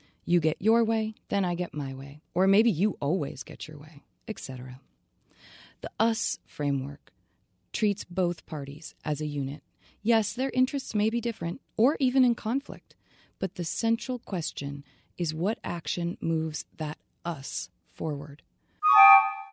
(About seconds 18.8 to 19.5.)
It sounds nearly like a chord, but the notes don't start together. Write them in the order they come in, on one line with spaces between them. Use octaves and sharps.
D#6 C#6 A5 G5